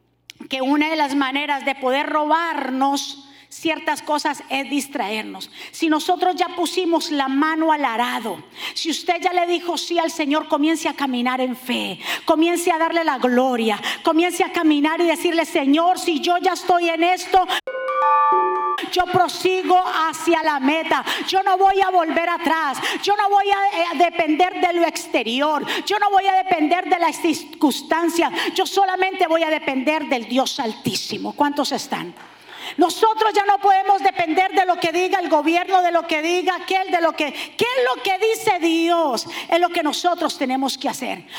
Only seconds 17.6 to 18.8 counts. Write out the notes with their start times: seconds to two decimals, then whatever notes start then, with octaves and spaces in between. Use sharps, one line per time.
17.67 C5
17.88 D6
18.02 A5
18.32 F#4
18.55 D6